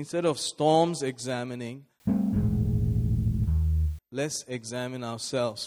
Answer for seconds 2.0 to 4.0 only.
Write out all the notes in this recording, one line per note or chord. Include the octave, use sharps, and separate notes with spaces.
G3 A3 C4
D#1 A1 G#2 G#3
D#2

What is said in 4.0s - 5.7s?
let's examine ourselves